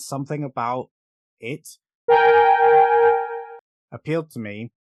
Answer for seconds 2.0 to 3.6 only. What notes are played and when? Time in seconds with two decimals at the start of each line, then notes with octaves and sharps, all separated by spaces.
2.08 A#4 G5 G#5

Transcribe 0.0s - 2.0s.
something about it